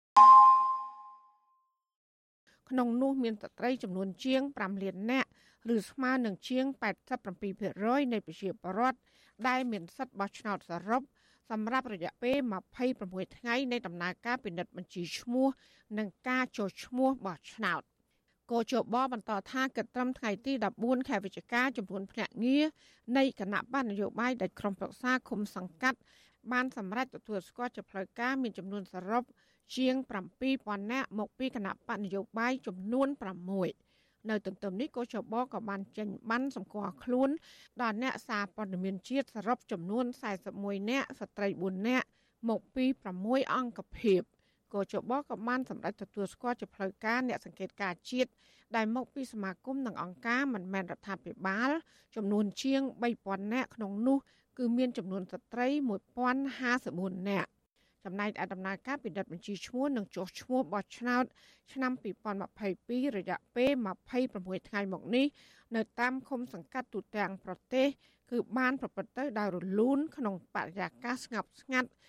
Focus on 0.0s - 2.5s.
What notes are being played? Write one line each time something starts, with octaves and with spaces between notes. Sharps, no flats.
G#5 C6